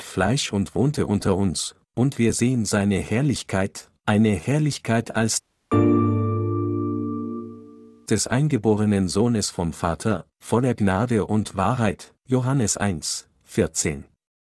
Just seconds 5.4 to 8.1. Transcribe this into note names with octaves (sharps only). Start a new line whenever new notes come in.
G#2 A#3 D4 F4 A4 D6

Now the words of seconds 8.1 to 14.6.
des eingeborenen Sohnes vom Vater, voller Gnade und Wahrheit, Johannes 1, 14.